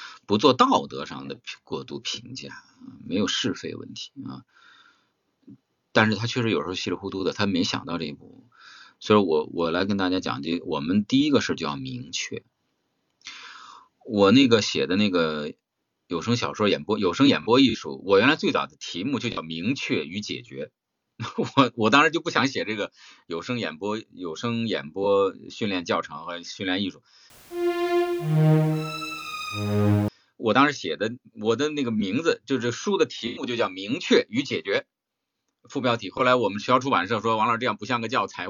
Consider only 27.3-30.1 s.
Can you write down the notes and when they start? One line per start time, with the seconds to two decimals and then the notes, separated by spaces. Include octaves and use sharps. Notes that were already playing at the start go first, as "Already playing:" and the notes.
27.49 F4
28.19 D#3
28.68 E6
29.11 D#6
29.50 G#2